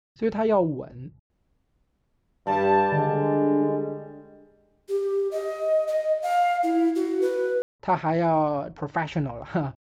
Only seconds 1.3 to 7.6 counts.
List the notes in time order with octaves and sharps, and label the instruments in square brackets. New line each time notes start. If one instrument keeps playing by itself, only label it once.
[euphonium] G2 [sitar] G3 [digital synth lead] A5
[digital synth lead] D3 [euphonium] G#3
[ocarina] G4
D#5
D#5
F5
E4
F#4
B4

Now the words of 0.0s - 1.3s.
所以他要稳，